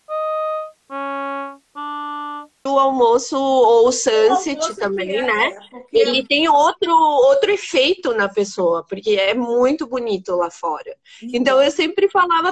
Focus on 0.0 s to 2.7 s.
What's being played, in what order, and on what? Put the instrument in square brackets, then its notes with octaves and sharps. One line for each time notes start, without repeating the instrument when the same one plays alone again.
[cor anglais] D#5
C#4
D4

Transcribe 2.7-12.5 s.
o almoço ou o sunset o também, é, né? É, Ele tem outro, outro efeito na pessoa, porque é muito bonito lá fora. Então eu sempre falava